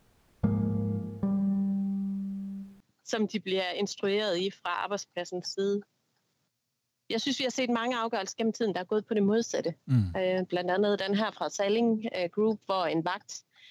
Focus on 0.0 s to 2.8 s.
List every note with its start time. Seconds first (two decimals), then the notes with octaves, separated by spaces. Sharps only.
0.43 G#2 F3 G#3 A#3
1.23 G3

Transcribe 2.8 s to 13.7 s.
som de bliver instrueret i fra arbejdspladsens side jeg synes, vi har set mange afgørelser gennem tiden, der er gået på det modsatte. Mm. Øh, blandt andet den her fra Saling uh, Group, hvor en vagt